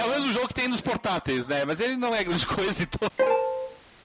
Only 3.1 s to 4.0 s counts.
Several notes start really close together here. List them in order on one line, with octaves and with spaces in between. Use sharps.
C5 G#5 A#4 A5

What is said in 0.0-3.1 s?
é... o mesmo jogo que tem nos portáteis, né? Mas ele não é grande coisa, então.